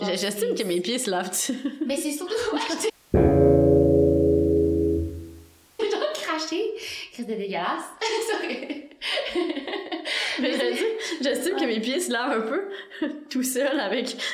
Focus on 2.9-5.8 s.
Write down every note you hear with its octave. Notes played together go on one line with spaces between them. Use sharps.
E2 C#3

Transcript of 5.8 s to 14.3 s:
craché. Crise de dégueulasse. J'estime que mes pieds se lavent un peu tout seul avec, tu